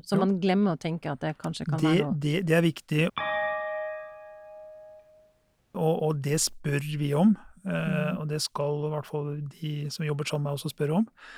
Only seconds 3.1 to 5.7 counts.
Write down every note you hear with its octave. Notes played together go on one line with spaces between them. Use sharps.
D#5 G#5 D6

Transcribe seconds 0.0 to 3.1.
Så jo. man glemmer å tenke at det kanskje kan Det, være noe det, det er viktig,